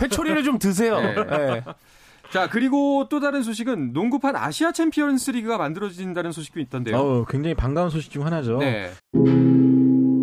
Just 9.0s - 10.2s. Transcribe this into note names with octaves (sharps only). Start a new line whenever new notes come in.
C3 E3 A3 C4 G#4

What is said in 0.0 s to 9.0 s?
회초리를 좀 드세요. 네. 네. 자, 그리고 또 다른 소식은 농구판 아시아 챔피언스 리그가 만들어진다는 소식도 있던데요. 어, 굉장히 반가운 소식 중 하나죠. 네.